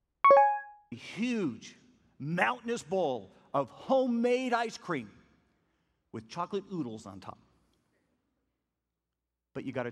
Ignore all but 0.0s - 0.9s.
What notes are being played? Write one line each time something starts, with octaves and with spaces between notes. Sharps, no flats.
C#6
C#5
G#5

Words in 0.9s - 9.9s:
huge, mountainous bowl of homemade ice cream with chocolate oodles on top. But you got to